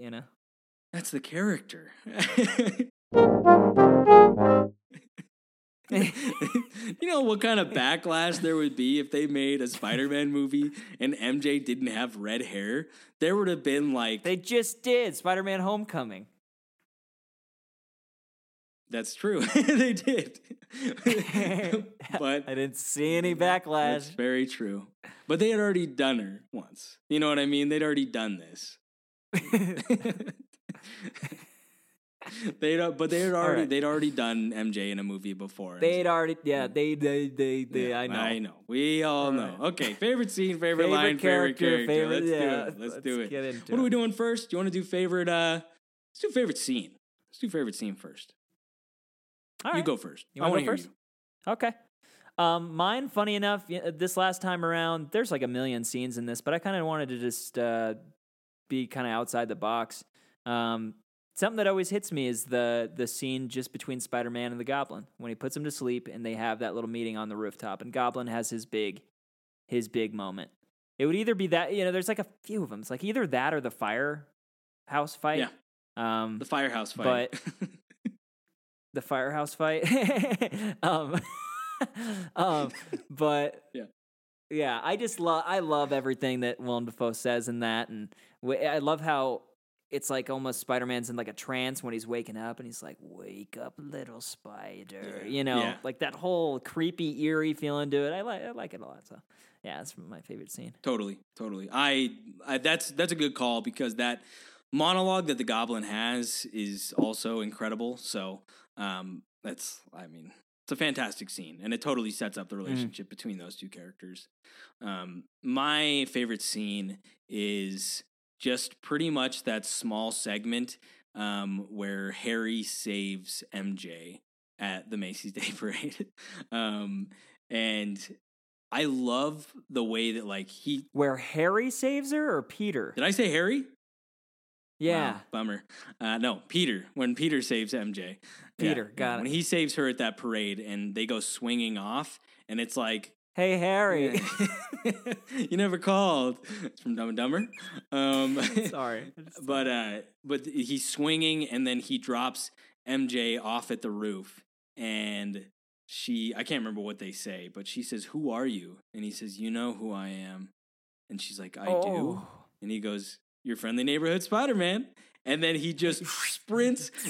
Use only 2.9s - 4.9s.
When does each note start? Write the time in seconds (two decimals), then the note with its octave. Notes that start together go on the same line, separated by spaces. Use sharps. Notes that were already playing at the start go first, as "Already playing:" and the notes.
3.13 A#1 G#2 G3 A#3 A#4
3.45 G#2 G3 A#3 F4
3.75 F2 C3 D#3 G3 C4 G4
4.06 A#1 A#2 G3 A#3 G#4
4.36 G#2 G3 C4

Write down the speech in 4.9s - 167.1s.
you know what kind of backlash there would be if they made a Spider-Man movie and MJ didn't have red hair? There would have been like They just did Spider-Man: Homecoming. That's true. they did. but I didn't see any backlash. that's very true. But they had already done her once. You know what I mean? They'd already done this. they'd but they had already right. they'd already done MJ in a movie before. They'd already, yeah, they, they, they, they. Yeah, I know. I know. We all All know. right. Okay, favorite scene, favorite, Favorite line, favorite character, favorite- let's yeah, do it. Let's, let's do it. get into what are we doing first? Do you want to do favorite? uh Let's do favorite scene. Let's do favorite scene first. All You go first. You I wanna go hear first? you. Okay. Um, mine, funny enough, this last time around, there's like a million scenes in this, but I kind of wanted to just uh, be kind of outside the box. Um, something that always hits me is the the scene just between Spider Man and the Goblin when he puts him to sleep and they have that little meeting on the rooftop, and Goblin has his big his big moment. It would either be that you know, there's like a few of them. It's like either that or the firehouse fight. Yeah. Um, The firehouse fight. the firehouse fight. um, um, but Yeah. yeah, I just love I love everything that Willem Dafoe says in that, and w- I love how it's like almost Spider Man's in like a trance when he's waking up, and he's like, "Wake up, little spider," you know, Yeah. like that whole creepy, eerie feeling to it. I like I like it a lot. So yeah, that's my favorite scene. Totally, totally. I, I that's that's a good call because that monologue that the goblin has is also incredible. So, um, that's I mean, it's a fantastic scene, and it totally sets up the relationship between those two characters. Um, my favorite scene is just pretty much that small segment um, where Harry saves MJ at the Macy's Day Parade. um, and I love the way that like he Where Harry saves her or Peter? did I say Harry? Yeah. Wow, bummer. Uh, no, Peter. When Peter saves MJ, Peter, got it. When it. he saves her at that parade, and they go swinging off, and it's like Hey Harry. you never called. It's from Dumb and Dumber. Um, Sorry. but uh, but he's swinging, and then he drops MJ off at the roof, and she I can't remember what they say, but she says, "Who are you?" And he says, "You know who I am." And she's like, "I do." Oh. And he goes, Your friendly neighborhood Spider Man. And then he just sprints,